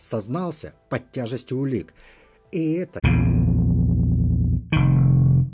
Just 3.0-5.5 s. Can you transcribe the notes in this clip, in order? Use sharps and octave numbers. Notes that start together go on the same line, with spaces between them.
A#1 E2 C#3 F3
F1 D#3